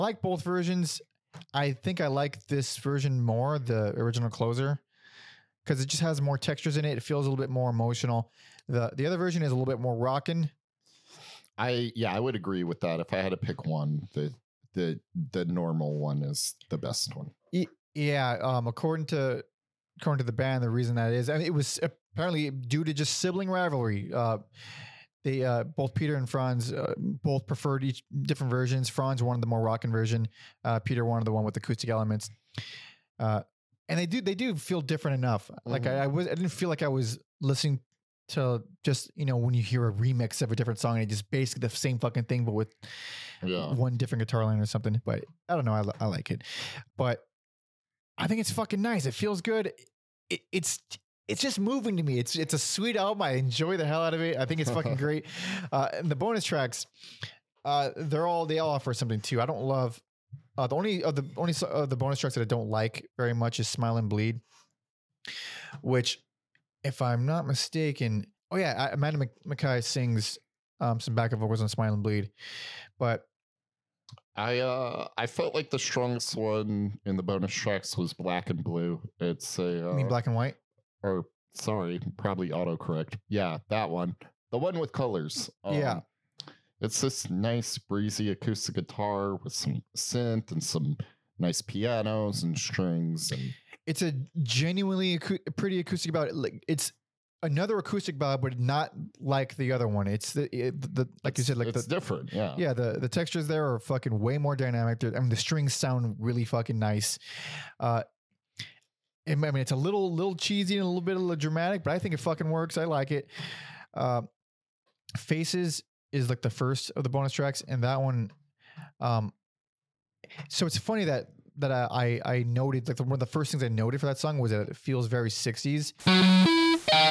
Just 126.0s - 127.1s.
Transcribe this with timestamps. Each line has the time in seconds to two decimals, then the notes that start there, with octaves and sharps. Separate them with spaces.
126.07 F#3 F#4
126.22 F#3
126.46 E4
126.88 D#5 G5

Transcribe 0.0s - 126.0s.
like both versions. I think I like this version more, the original closer, because it just has more textures in it. It feels a little bit more emotional. the The other version is a little bit more rocking. I yeah, I would agree with that. If I had to pick one, the the the normal one is the best one. Yeah, um, according to according to the band, the reason that is, mean, it was apparently due to just sibling rivalry. Uh, they uh, both Peter and Franz uh, both preferred each different versions. Franz wanted the more rockin' version. Uh, Peter wanted the one with acoustic elements. Uh, and they do they do feel different enough. Like I, Mhm. I was I didn't feel like I was listening to just you know when you hear a remix of a different song and it's just basically the same fucking thing but with Yeah. one different guitar line or something. But I don't know. I, I like it, but I think it's fucking nice. It feels good. It, it's it's just moving to me. It's it's a sweet album. I enjoy the hell out of it. I think it's fucking great. Uh, and the bonus tracks, uh, they're all they all offer something too. I don't love. Uh, the only of the only of the bonus tracks that I don't like very much is "Smile and Bleed," which, if I'm not mistaken, oh yeah, I- Amanda MacKaye sings um, some backup vocals on "Smile and Bleed," but I uh I felt like the strongest one in the bonus tracks was black and blue. It's a uh, I mean black and white. Or sorry, probably autocorrect. Yeah, that one. The one with colors. Um, Yeah. It's this nice breezy acoustic guitar with some synth and some nice pianos and strings and it's a genuinely acou- pretty acoustic ballad. Like it's another acoustic ballad, but not like the other one. It's the it, the like you said, like it's the different. Yeah. yeah the the textures there are fucking way more dynamic. I mean, the strings sound really fucking nice. Uh, I mean, it's a little little cheesy and a little bit of dramatic, but I think it fucking works. I like it. Uh, Faces is like the first of the bonus tracks, and that one. Um, so it's funny that that I I I noted like the, one of the first things I noted for that song was that it feels very 60s,